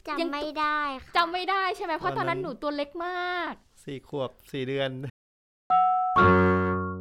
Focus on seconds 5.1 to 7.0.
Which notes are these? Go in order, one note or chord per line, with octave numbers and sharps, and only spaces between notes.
F#5 E6
F#2 C#6 F6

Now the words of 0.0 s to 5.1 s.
ยังจำไม่ได้ค่ะจำไม่ได้ใช่ไหมเพราะตอนนั้นตอนนั้นหนูตัวเล็กมากสี่ขวบสี่เดือน